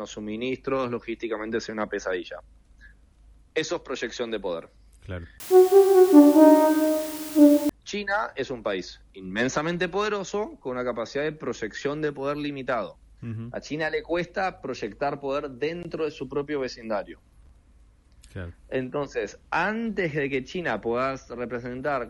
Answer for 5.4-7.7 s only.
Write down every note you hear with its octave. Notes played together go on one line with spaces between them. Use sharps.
F#4
G4
F#4
D4
D#4
D#4
D4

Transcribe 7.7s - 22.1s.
China es un país inmensamente poderoso con una capacidad de proyección de poder limitado. A China le cuesta proyectar poder dentro de su propio vecindario. Entonces, antes de que China pueda representar